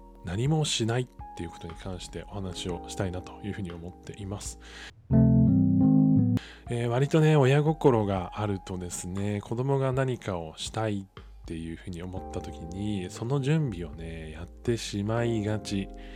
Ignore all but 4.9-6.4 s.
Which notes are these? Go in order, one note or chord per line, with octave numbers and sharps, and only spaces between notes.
D2 C3 F3 A3 C4
G#2 E3 G3 C4
D#3 G#3 C4
A2 F#3 B3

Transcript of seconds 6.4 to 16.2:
えー、割とね親心があるとですね子供が何かをしたいっていうふうに思った時にその準備をねやってしまいがち。